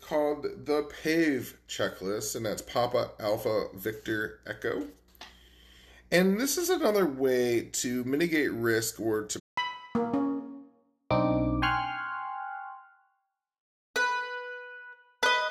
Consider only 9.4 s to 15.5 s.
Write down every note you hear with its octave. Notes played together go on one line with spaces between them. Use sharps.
B5
A#3
C#4
B1 C4 D4 D#4 D6
G5 G#5 C6 C#6 F6 F#6
B4
B4 D#5